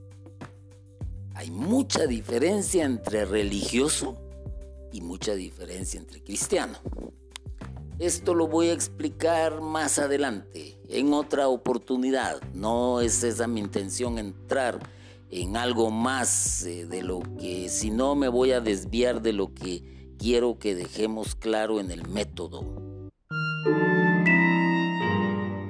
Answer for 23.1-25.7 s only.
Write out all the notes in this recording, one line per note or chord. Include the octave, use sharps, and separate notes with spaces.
D#3 F6
D3 F3 G#3 D#4 F#4 A4 A5
C4 E4 A#5 B6 E7
G2 A#2 F4 G#4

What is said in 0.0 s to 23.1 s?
Hay mucha diferencia entre religioso y mucha diferencia entre cristiano. Esto lo voy a explicar más adelante, en otra oportunidad. No es esa mi intención entrar en algo más eh, de lo que, si no me voy a desviar de lo que quiero que dejemos claro en el método,